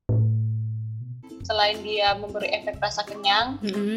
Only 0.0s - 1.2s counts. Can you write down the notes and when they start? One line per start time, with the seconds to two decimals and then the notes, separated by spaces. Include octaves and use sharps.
0.09 A2
1.00 B2